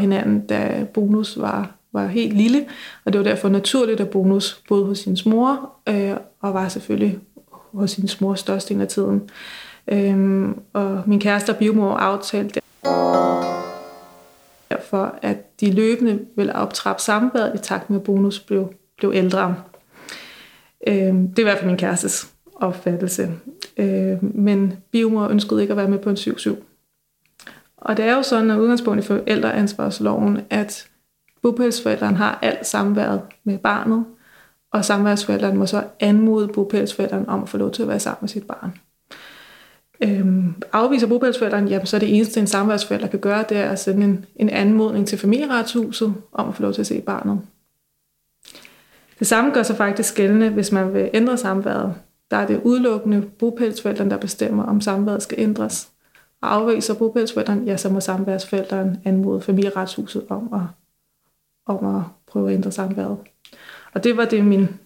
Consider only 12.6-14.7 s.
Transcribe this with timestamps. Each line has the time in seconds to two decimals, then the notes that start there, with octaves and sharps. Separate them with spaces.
12.85 F2 C#4
13.14 F#3
13.42 F4